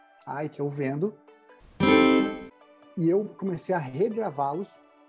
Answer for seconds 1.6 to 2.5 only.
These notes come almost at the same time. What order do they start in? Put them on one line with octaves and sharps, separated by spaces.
G3 C4 D#4 A4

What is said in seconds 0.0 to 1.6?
tá? e que eu vendo,